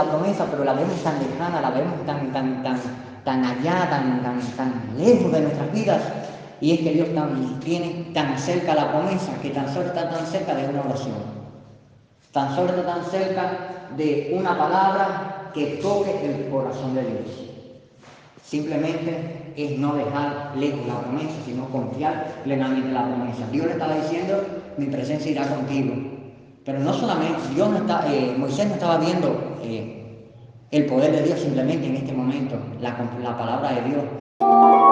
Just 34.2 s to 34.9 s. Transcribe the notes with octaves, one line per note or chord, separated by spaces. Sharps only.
A#3 G4 G5
G4 G5
E4 A#4 A#5
C#5 C#6